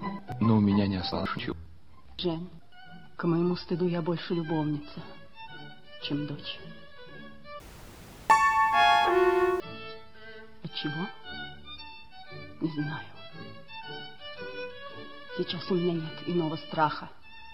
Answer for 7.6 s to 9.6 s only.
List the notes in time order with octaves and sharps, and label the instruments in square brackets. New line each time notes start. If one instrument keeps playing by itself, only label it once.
[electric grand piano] A5 C#6
[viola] F5 G#5
F4 F#4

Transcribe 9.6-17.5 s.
Отчего? Не знаю. Сейчас у меня нет иного страха,